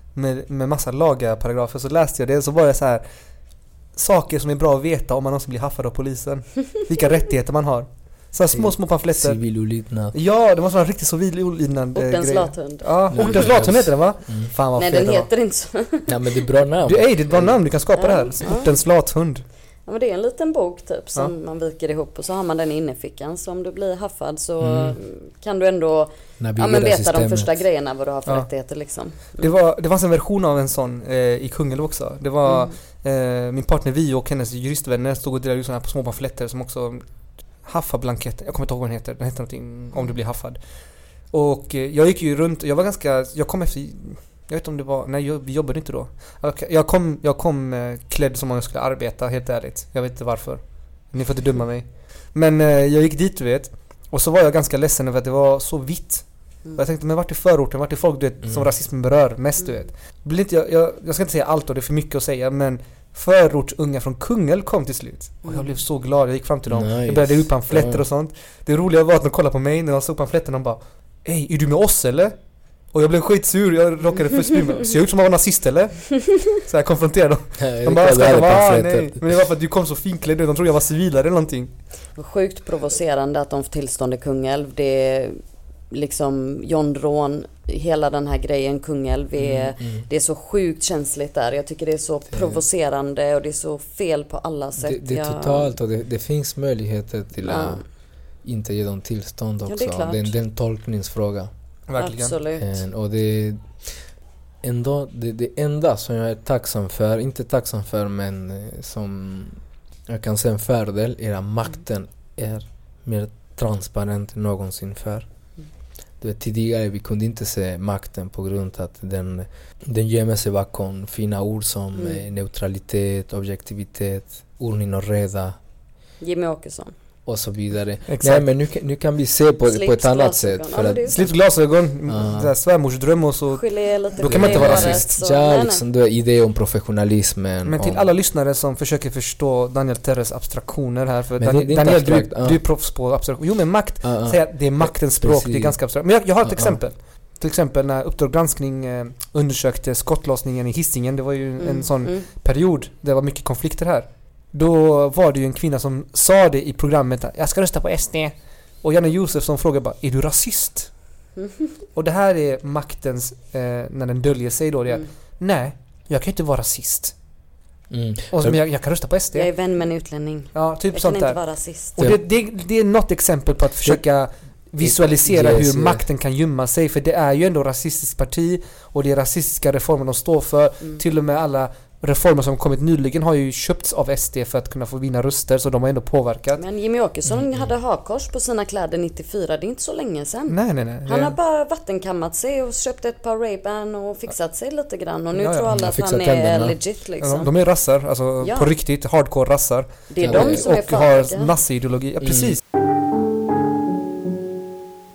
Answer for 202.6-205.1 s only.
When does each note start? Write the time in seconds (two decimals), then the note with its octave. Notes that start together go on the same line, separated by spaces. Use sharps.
202.74 D3 G4 G5
203.12 A3
203.49 D3 G#4 G#5
203.87 F#3
204.25 F#3